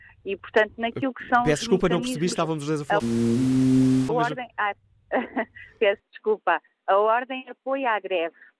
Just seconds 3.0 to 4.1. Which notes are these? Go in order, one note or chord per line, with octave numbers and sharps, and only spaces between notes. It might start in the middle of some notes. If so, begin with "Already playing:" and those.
Already playing: A#2
C3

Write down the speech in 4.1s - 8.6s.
A ordem... Ah, peço desculpa. A Ordem apoia a greve